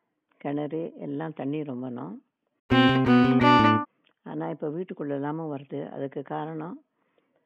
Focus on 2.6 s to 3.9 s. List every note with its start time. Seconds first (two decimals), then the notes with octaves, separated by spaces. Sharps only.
2.71 B2 C4
2.89 C3
3.06 B2 B3
3.24 C3
3.41 B2 D4
3.59 A2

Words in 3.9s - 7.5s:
ஆனால் இப்போ வீட்டுக்குள்ளே இல்லாமல் வருது. அதுக்கு காரணம்